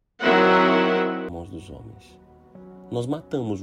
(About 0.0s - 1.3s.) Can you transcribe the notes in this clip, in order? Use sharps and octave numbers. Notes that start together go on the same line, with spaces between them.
D#3 F#3 C4 E4 E5 F#5